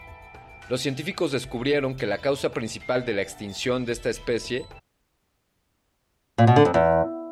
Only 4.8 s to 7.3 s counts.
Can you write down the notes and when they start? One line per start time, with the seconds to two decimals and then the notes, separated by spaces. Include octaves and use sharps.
6.38 A#2
6.47 B2
6.56 D3
6.65 F2
6.74 E2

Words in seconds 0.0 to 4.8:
Los científicos descubrieron que la causa principal de la extinción de esta especie